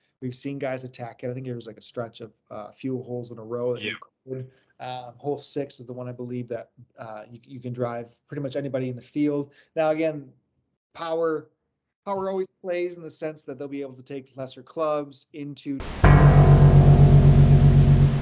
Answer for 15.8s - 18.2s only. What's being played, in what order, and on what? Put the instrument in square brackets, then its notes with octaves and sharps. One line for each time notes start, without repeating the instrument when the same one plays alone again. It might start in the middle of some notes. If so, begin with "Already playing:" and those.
[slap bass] F#1 D2 D3